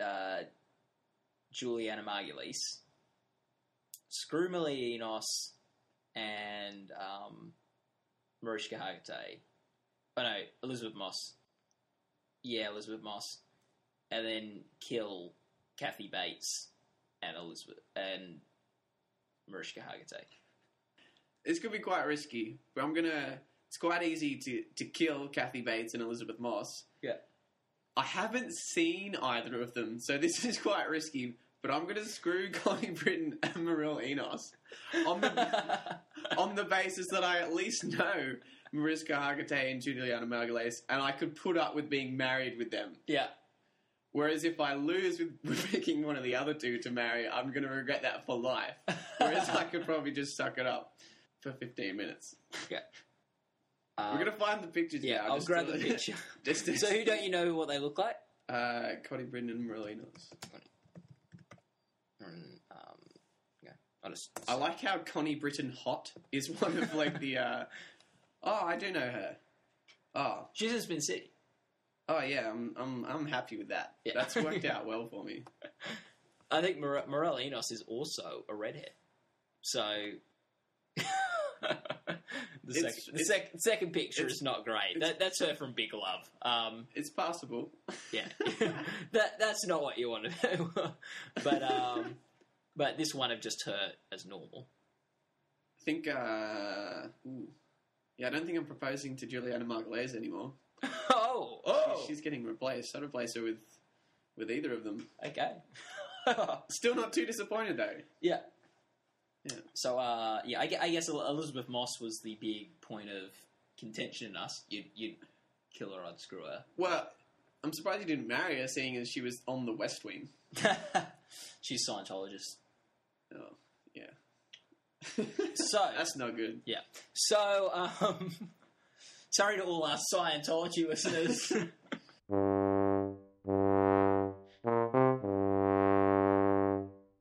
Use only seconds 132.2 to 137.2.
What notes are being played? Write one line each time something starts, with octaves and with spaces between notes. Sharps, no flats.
G2
G2
A#2
C3
G2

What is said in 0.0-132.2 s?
uh, Julianna Margulies. Screw Mireille Enos and um, Mariska Hargitay. Oh no, Elisabeth Moss. Yeah, Elisabeth Moss. And then kill Kathy Bates and Elizabeth and Mariska Hargitay. This could be quite risky, but I'm gonna. It's quite easy to, to kill Kathy Bates and Elisabeth Moss. Yeah. I haven't seen either of them, so this is quite risky. But I'm going to screw Connie Britton and Mireille Enos on the on the basis that I at least know Mariska Hargitay and Julianna Margulies, and I could put up with being married with them. Yeah. Whereas if I lose with, picking one of the other two to marry, I'm going to regret that for life. Whereas I could probably just suck it up for 15 minutes. Yeah. We're going to find the pictures yeah, now. I'll grab to- the picture. just to- So who don't you know what they look like? Uh, Connie Britton and Um, yeah, I'll just. I like how Connie Britton Hot is one of like the. Uh, oh, I do know her. Oh, She's in Spin City. oh yeah, I'm I'm I'm happy with that. Yeah. That's worked out well for me. I think Mor- Mireille Enos is also a redhead. So. the, It's- second, the sec- second picture is not great. That, that's her from Big Love. Um, It's passable. yeah, that that's not what you want to do. but um, but this one of just her as normal. I think. Uh. Yeah, I don't think I'm proposing to Julianna Margulies anymore. oh, oh, She's getting replaced. I'd replace her with with either of them. okay. Still not too disappointed though. yeah. Yeah. So uh, yeah, I, gue- I guess Elisabeth Moss was the big point of contention in us. You'd, you'd kill her, I'd screw her. Well, I'm surprised you didn't marry her, seeing as she was on the West Wing. She's Scientologist. Oh, yeah. So That's not good. yeah. So um, sorry to all our Scientology listeners.